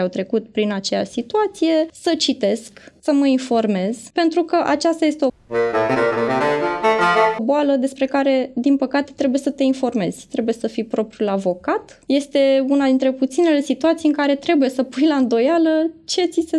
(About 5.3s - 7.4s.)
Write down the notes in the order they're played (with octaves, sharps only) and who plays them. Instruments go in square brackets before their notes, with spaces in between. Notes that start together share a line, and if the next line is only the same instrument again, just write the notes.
[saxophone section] A#2
A2
C3
A#2
A2
A#2
C3
D3
F3
A3
F3
A3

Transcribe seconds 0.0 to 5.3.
au trecut prin aceeași situație să citesc, să mă informez, pentru că aceasta este o